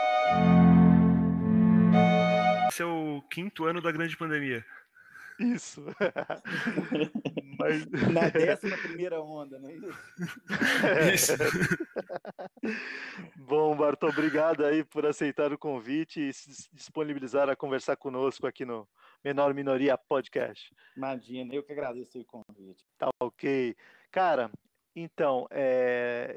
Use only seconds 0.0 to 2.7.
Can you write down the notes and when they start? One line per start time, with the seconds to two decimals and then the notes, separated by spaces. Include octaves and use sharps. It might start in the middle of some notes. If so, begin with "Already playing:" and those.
Already playing: D#5 F#5
0.29 F2 C3 F3 A3
1.39 A2 F3 A3
1.93 D#5 F#5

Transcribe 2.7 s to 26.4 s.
ser o quinto ano da grande pandemia. Isso. Mas... Na décima primeira onda, não é isso? É. Bom, Bartô, obrigado aí por aceitar o convite e se disponibilizar a conversar conosco aqui no Menor Minoria Podcast. Imagina, eu que agradeço o convite. Tá ok. Cara, então, é,